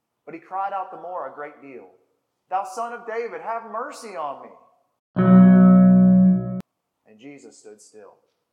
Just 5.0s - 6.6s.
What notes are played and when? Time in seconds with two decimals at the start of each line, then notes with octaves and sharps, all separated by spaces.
5.16 B1 F#3